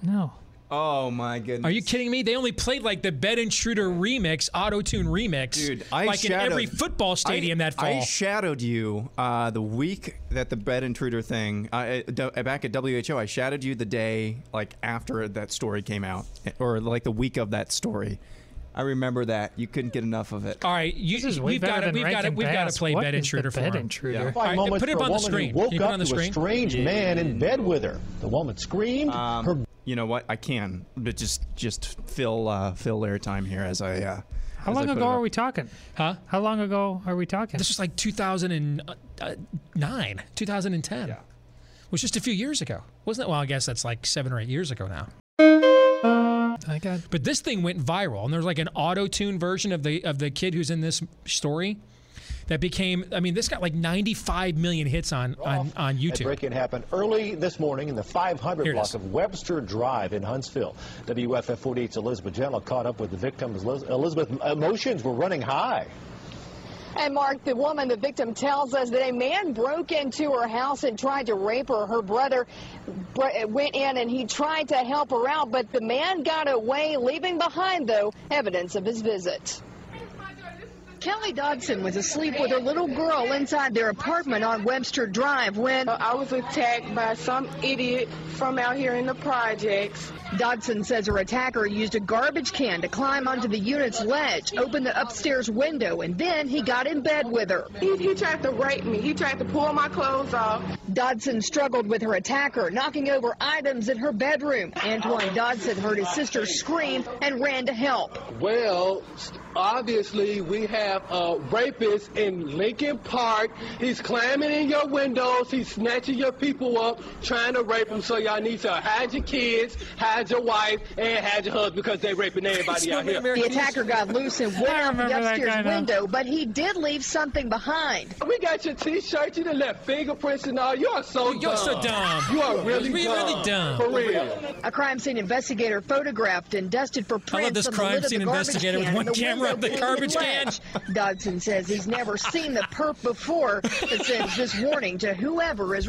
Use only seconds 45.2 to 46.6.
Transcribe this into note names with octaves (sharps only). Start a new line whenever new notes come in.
D#4
C5
A#3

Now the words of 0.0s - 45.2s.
No. Oh my goodness. Are you kidding me? They only played like the Bed Intruder remix, auto tune remix, Dude, I like in every football stadium I, that fall. I shadowed you uh, the week that the bed intruder thing uh, back at WHO. I shadowed you the day like after that story came out, or like the week of that story. I remember that you couldn't get enough of it. All right, you, This is way we've got to we've got to we've got to play What Bed Intruder for Bed him. Intruder? All Five right, put it for up a on the screen. woke put it up on the to screen? a strange man in bed with her. The woman screamed. Um, her you know what? I can, but just just fill uh, fill airtime here as I. Uh, How as long I ago are we talking? Huh? How long ago are we talking? This was like 2009, 2010. Yeah. It was just a few years ago. Wasn't it? Well, I guess that's like seven or eight years ago now.